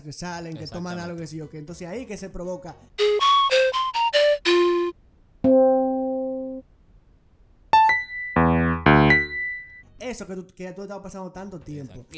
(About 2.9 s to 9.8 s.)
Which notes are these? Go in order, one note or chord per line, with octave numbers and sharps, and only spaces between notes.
G#4
C#6
C5
C6
A#5
D5
F4
C4
A5
B6
E2
D2
B6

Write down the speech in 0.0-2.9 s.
que salen, que toman algo, que sí o que entonces ahí que se provoca